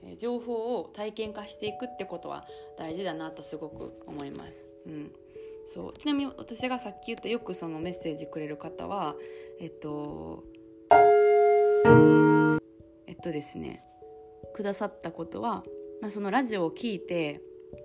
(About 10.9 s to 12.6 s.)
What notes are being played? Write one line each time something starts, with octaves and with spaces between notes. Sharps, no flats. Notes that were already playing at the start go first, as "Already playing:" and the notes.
G#4 F5
D#3 A#3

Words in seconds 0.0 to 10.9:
情報を体験化していくってことは大事だなとすごく思います。うん、そう。ちなみに私がさっき言ったよくそのメッセージくれる方はえっと